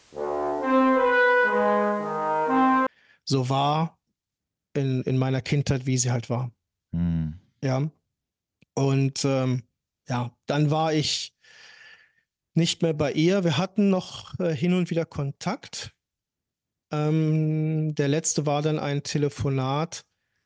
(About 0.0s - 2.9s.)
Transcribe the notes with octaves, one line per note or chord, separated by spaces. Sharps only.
D2
C4
B4
G#3
D#3
C4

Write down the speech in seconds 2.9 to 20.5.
so war in, in meiner Kindheit, wie sie halt war. Mhm. Ja. Und ähm, ja, dann war ich nicht mehr bei ihr. Wir hatten noch äh, hin und wieder Kontakt. Ähm, der letzte war dann ein Telefonat